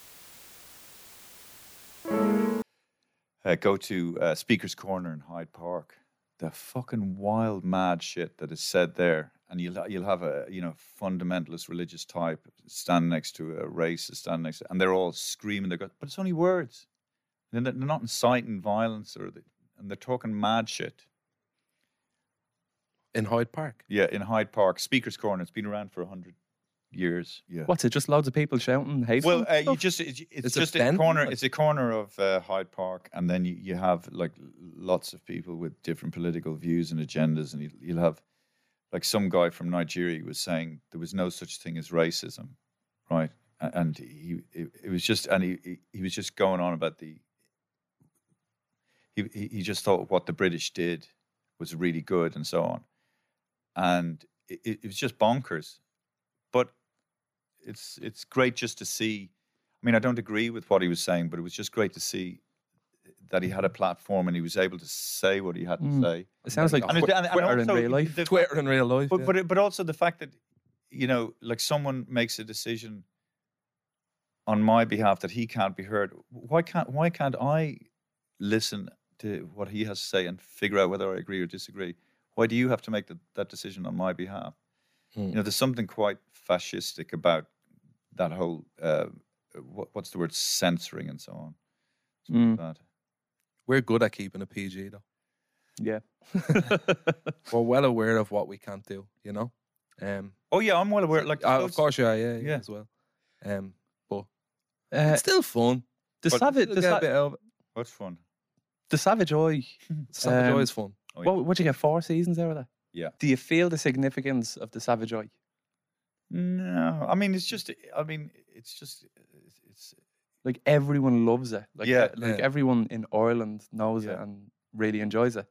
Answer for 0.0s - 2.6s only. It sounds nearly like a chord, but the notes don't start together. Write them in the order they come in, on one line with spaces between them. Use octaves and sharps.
E4 C#5 G#3 A4 A#3